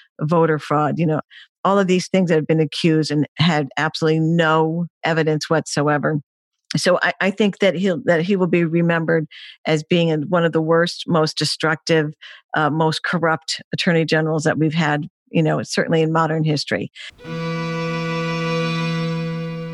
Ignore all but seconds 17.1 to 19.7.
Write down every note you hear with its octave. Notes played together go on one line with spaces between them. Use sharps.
E3 A#3 B4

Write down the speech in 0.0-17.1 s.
voter fraud. You know, all of these things that have been accused and had absolutely no evidence whatsoever so I, I, think that he'll that he will be remembered as being one of the worst, most destructive, uh, most corrupt attorney generals that we've had you know, certainly in modern history